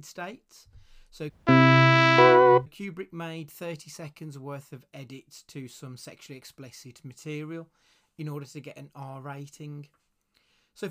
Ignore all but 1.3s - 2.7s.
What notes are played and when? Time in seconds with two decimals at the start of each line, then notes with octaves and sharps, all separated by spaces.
1.49 C3 E4
2.18 F#4 B4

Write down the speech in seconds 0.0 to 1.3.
States. So,